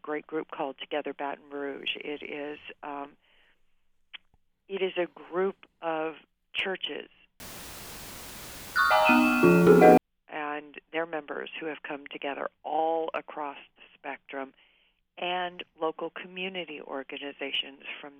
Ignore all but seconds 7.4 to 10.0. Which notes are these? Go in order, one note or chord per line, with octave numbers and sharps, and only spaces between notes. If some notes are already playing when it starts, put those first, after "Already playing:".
C#6 D#6 F6 F#6
D#5 F#5 G#5 A#5 D6 E6
B3 F6 D#7 E7
F3 C#4 F4
B3 C4 D#4 F#4 G#4 A4
B3 F4 A4 B4 D#5 F#5